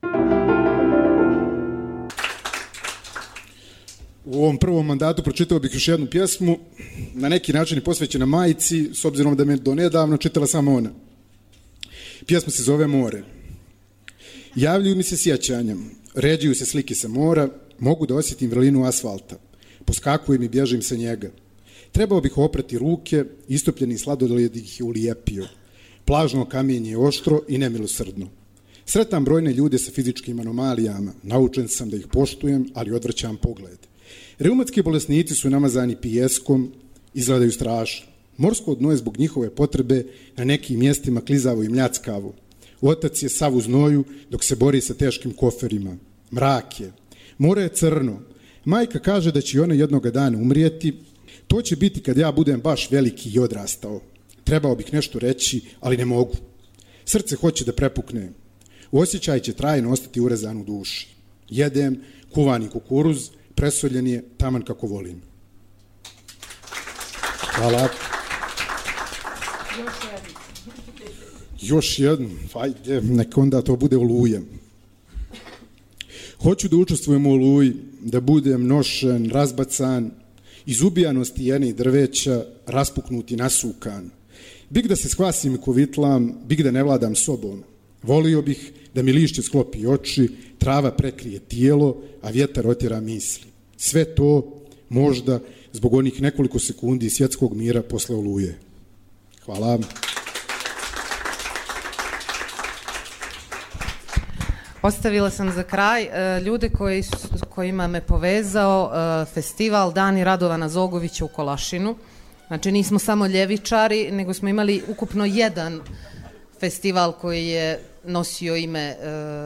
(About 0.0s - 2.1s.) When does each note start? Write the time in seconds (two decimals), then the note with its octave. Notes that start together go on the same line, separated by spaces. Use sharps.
0.03 F4
0.13 B2 E4 G4
0.18 C2
0.31 E4 G4
0.48 F4 A4
0.66 E4 G4
0.79 C4 E4
0.91 D4 F4
1.05 E4 G4
1.18 E2 B2 F4 A4